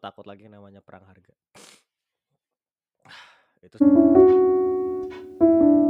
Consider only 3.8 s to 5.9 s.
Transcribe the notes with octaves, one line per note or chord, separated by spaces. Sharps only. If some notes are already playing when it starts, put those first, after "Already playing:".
Already playing: C#4 D4
E4
F#4
E4
D4